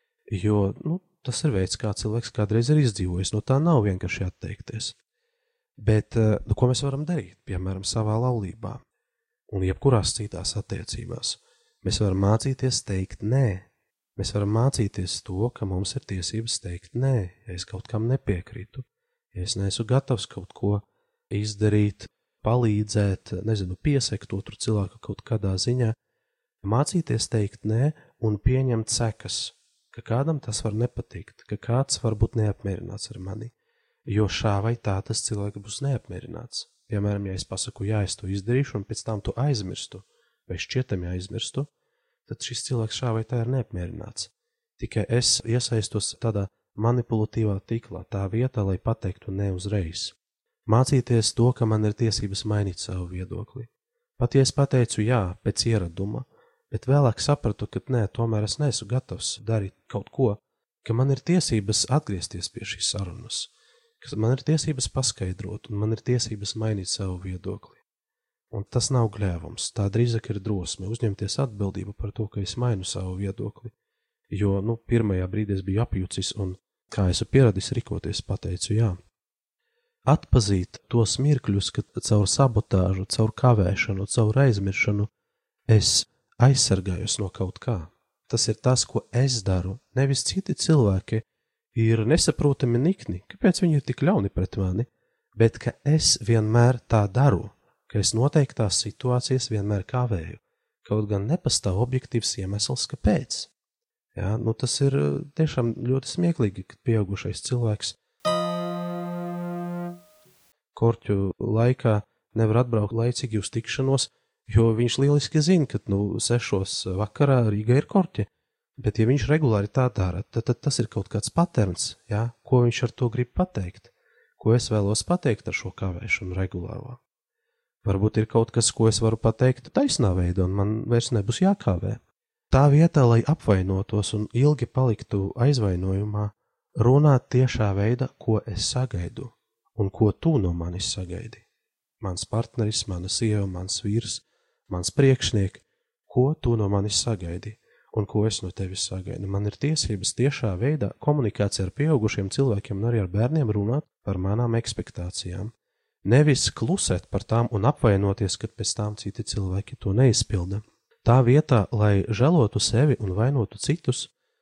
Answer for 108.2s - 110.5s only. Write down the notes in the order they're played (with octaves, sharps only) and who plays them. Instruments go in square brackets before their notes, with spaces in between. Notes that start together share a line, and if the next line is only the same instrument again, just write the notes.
[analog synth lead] F3 [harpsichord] D#5 B5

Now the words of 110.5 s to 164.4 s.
korķu laikā nevar atbraukt laicīgi uz tikšanos, jo viņš lieliski zina, ka nu sešos vakarā Rīga ir korķi, bet ja viņš regulāri tā dara, tad, tad tas ir kaut kāds paterns, jā, ko viņš ar to grib pateikt ko es vēlos pateikt ar šo kavēšanu regulāro. Varbūt ir kaut kas, ko es varu pateikt taisnā veidā, un man vairs nebūs jākāvē. Tā vietā, lai apvainotos un ilgi paliktu aizvainojumā, runāt tiešā veidā, ko es sagaidu un ko tu no manis sagaidi. Mans partneris, mana sieva, mans vīrs, mans priekšnieks, ko tu no manis sagaidi un ko es no tevis sagaidu. Man ir tiesības tiešā veidā komunikācijā ar pieaugušiem cilvēkiem un arī ar bērniem runāt par manām ekspektācijām. Nevis klusēt par tām un apvainoties, kad pēc tam citi cilvēki to neizpilda. Tā vietā, lai žēlotu sevi un vainotu citus,